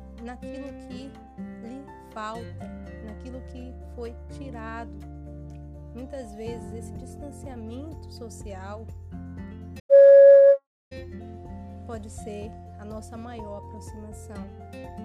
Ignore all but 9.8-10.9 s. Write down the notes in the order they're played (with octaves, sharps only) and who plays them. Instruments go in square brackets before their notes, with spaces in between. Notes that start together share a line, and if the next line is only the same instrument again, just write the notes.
[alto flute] C#5